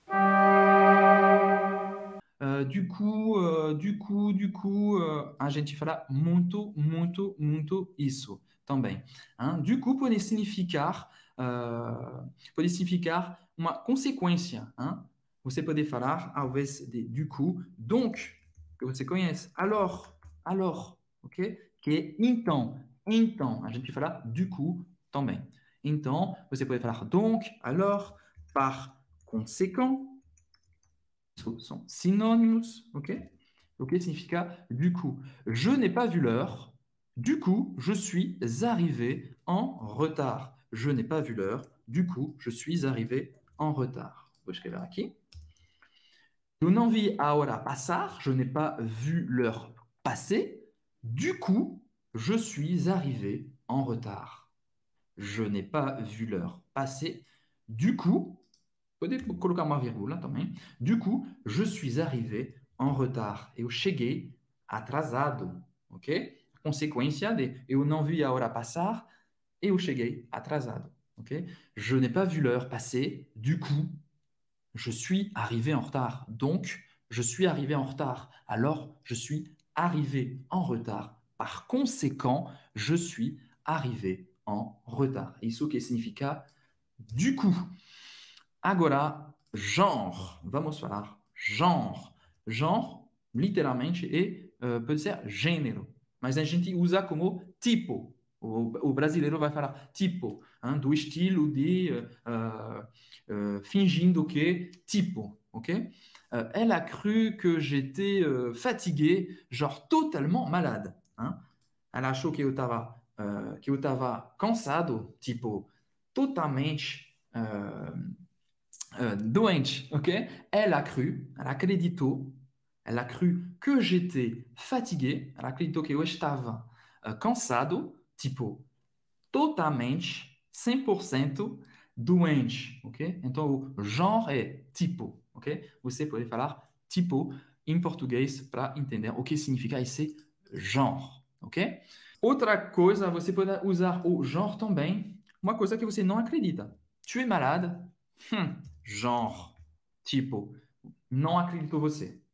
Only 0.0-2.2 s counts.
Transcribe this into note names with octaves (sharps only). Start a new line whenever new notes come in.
G3 G4 D#5